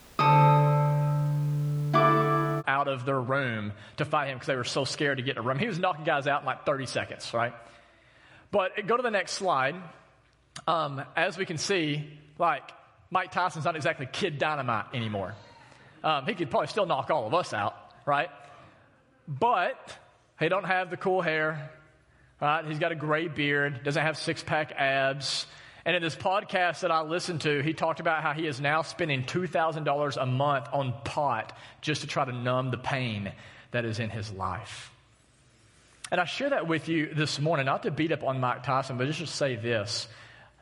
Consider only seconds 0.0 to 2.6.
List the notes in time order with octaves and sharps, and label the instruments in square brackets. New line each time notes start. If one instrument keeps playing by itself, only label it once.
[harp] D3 [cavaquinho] A4 C5 D#6
[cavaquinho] E4 D6 [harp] A4 F#5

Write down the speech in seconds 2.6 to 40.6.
out of their room to fight him because they were so scared to get in a room. He was knocking guys out in like 30 seconds, right? But go to the next slide. Um, as we can see, like Mike Tyson's not exactly kid dynamite anymore. Um, he could probably still knock all of us out, right? But he don't have the cool hair, right? He's got a gray beard, doesn't have six pack abs. And in this podcast that I listened to, he talked about how he is now spending $2,000 a month on pot just to try to numb the pain that is in his life. And I share that with you this morning, not to beat up on Mike Tyson, but just to say this.